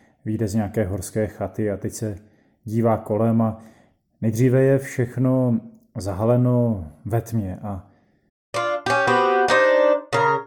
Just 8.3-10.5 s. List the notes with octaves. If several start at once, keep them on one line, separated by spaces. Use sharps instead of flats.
D4 F4
C#4 G4
B3 C4 F#4 G4
D4 D#4 C5
C#3 A#4